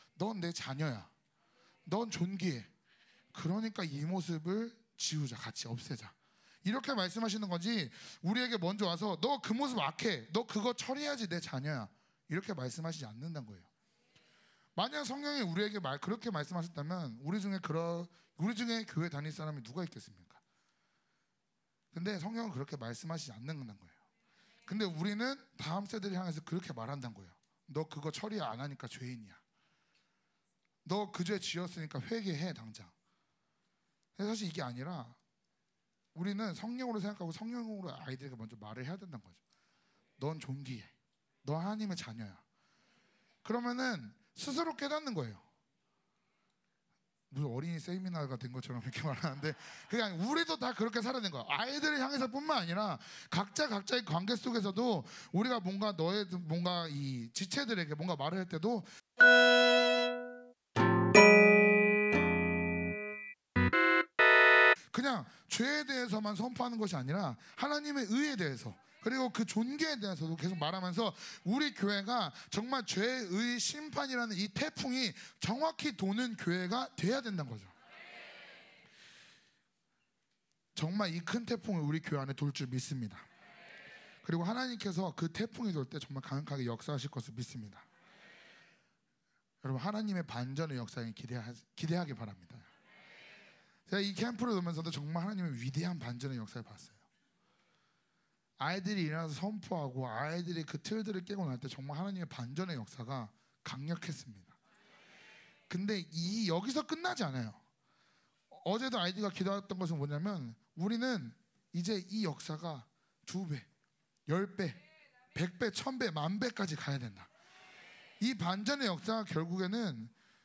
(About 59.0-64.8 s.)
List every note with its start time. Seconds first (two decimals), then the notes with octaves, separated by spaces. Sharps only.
59.21 B3 E5 F#6
60.76 A2 C3 F3
61.15 F#3 G#3 D5 B5 B6 D7 D#7
62.12 F2 D4
63.56 F#2 B3
63.73 E4 F#4 C5
64.19 F#4 A4 B4 D#5 E5 A#5